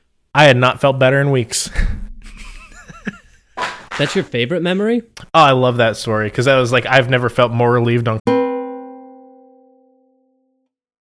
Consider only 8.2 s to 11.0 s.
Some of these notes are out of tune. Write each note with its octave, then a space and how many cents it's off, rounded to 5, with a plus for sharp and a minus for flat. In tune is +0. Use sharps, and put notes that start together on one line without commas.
C4 +0 B4 -20